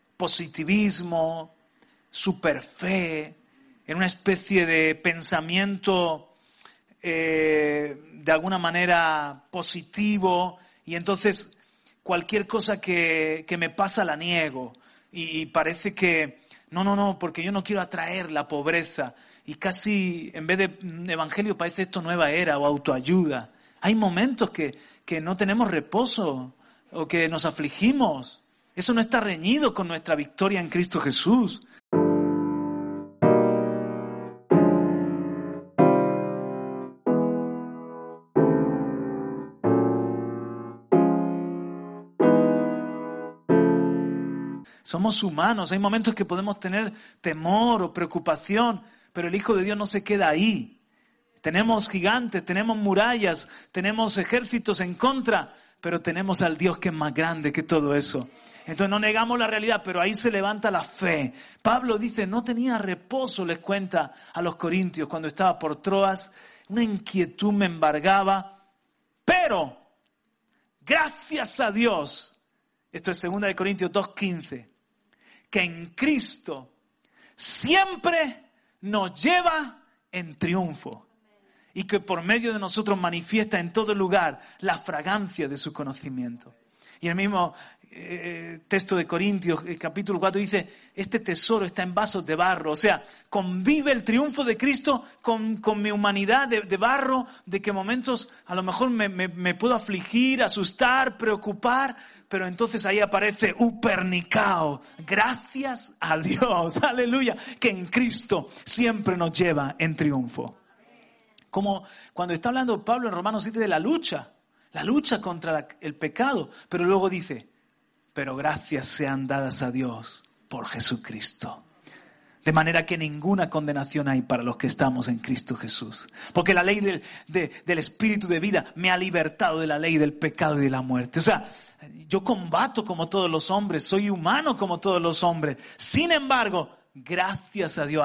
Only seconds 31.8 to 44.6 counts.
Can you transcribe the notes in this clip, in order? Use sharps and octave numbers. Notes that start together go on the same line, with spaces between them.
G2 D3 F3 A3
B2 G3 A#3 D#4
F#2 D3 F3 G#3 C#4
C3 D#3 G3 C4 F4
E3 G#3 B3
D#2 C#3 E3 A3 C4
A#2 F#3 A3 C#4
F3 G#3 C#4 F4
E3 G#3 B3 D#4
C#3 F3 A3